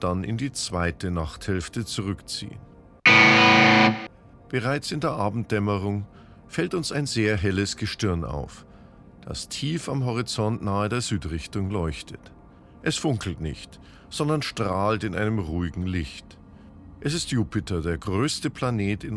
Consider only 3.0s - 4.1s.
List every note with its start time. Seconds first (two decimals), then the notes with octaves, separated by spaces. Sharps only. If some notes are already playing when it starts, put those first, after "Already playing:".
3.07 A2 B3